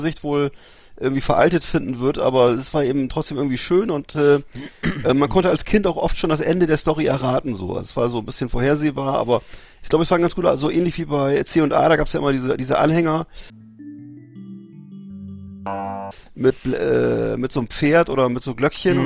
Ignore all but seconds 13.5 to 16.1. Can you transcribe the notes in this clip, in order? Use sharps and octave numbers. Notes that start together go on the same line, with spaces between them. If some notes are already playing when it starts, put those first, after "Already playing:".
Already playing: A2 A3
A2
D4
B2
E4
G3
G3
D3
G3
F#2
G3
F#2
G2 G3
B3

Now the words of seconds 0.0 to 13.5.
Sicht wohl irgendwie veraltet finden wird, aber es war eben trotzdem irgendwie schön und äh, äh, man konnte als Kind auch oft schon das Ende der Story erraten. So, es war so ein bisschen vorhersehbar, aber ich glaube, es war ganz gut, also ähnlich wie bei C und A, da gab es ja immer diese, diese Anhänger